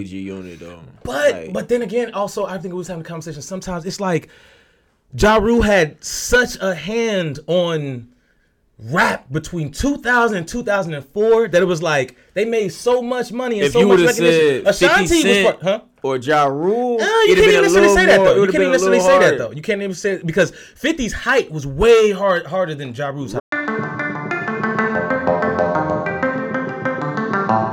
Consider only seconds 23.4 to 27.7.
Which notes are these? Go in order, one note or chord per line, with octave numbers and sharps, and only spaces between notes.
D4
A3
D3
D4
D3
F4
A3
A3
A3
F2
C4
F2
A3
F2
D#3
F2
G4
C4
A3
C4
G4
C4
D3
A3
G3
A2